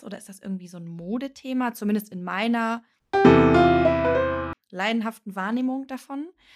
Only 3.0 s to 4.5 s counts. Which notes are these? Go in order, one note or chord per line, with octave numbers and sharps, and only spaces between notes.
G4
E2 C3 E3 A4
F4
E4
B4
C5